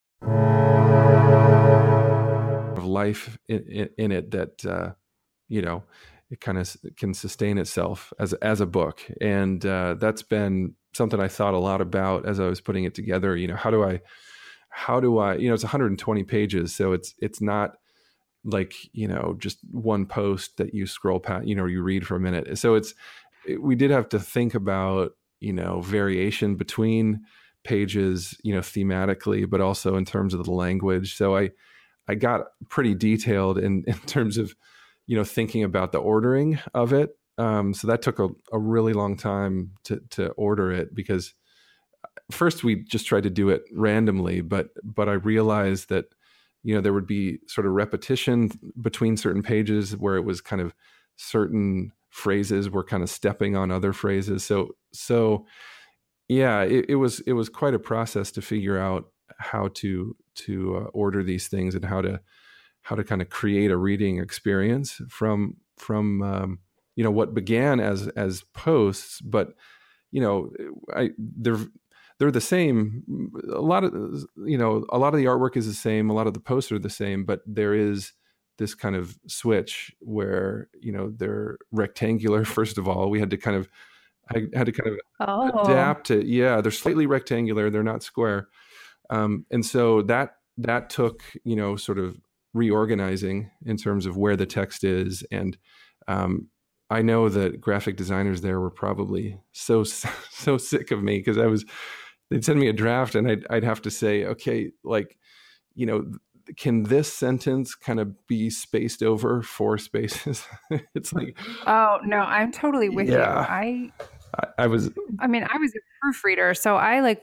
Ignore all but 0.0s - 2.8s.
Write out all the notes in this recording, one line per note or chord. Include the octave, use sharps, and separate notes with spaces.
A2 C#3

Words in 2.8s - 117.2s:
of life in, in, in it that uh, you know it kind of can sustain itself as as a book, and uh, that's been something I thought a lot about as I was putting it together. You know, how do I, how do I, you know, it's 120 pages, so it's it's not like you know just one post that you scroll past, you know, you read for a minute. So it's we did have to think about you know variation between pages, you know, thematically, but also in terms of the language. So I I got pretty detailed in in terms of you know thinking about the ordering of it um, so that took a, a really long time to to order it because first we just tried to do it randomly, but but I realized that you know there would be sort of repetition between certain pages where it was kind of certain phrases were kind of stepping on other phrases. So so yeah, it, it was it was quite a process to figure out how to to uh, order these things and how to how to kind of create a reading experience from from um, you know what began as as posts but you know i they're they're the same. A lot of you know a lot of the artwork is the same a lot of the posts are the same but there is this kind of switch where you know they're rectangular first of all. We had to kind of i had to kind of oh. adapt it. Yeah they're slightly rectangular they're not square. Um, and so that that took you know sort of reorganizing in terms of where the text is. And um, I know that graphic designers there were probably so so sick of me because I was they'd send me a draft and I'd I'd have to say okay like you know can this sentence kind of be spaced over four spaces it's like oh no I'm totally with yeah. you I I, was I mean I was a proofreader so I like